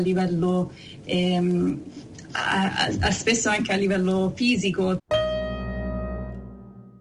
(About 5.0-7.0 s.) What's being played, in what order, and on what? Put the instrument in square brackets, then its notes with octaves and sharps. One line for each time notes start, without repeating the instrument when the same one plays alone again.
[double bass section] B1 A#2 G3 [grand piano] D#5 G7